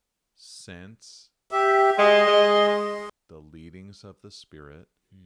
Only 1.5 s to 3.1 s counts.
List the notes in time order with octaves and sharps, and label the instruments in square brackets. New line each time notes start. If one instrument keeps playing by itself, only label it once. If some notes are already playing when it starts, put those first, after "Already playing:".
[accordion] G4 E5
[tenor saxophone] G#3 [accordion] D#5 C6
[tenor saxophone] G#3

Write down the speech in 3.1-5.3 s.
the leadings of the Spirit